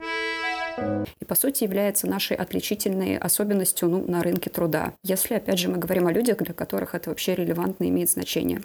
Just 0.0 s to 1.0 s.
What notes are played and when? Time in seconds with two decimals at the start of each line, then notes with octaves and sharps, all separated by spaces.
0.01 E4 A4
0.43 F#5
0.60 E5
0.78 G#2 B3 C#5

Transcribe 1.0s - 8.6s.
И, по сути, является нашей отличительной особенностью ну, на рынке труда. Если, опять же, мы говорим о людях, для которых это вообще релевантно имеет значение.